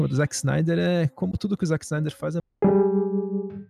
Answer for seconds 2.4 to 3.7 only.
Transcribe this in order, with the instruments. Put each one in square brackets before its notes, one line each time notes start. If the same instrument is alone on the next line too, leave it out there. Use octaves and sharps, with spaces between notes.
[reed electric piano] G3 G#4